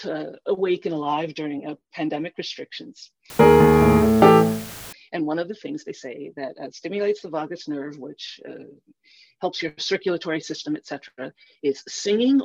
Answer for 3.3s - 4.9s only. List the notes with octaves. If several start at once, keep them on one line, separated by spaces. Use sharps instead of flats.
D#2 G#4 A#4
D#2
A2
A2
E3 G4 A4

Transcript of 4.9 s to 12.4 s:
And one of the things they say that uh, stimulates the vagus nerve, which uh, helps your circulatory system, etc., is singing